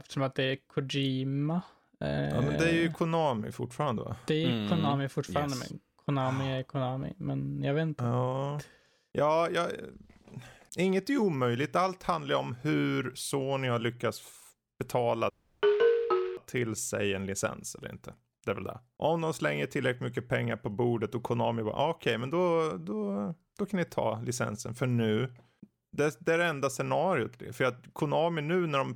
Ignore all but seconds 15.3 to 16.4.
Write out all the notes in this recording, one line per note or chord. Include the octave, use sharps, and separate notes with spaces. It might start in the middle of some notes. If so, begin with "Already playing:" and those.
G#4
A#4
F#4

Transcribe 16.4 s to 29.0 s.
till sig en licens eller inte. Det är väl det. Om de slänger tillräckligt mycket pengar på bordet och Konami bara, "Ah, okej, men då, då, då kan ni ta licensen för nu. Det, det är det enda scenariot. För att Konami nu när de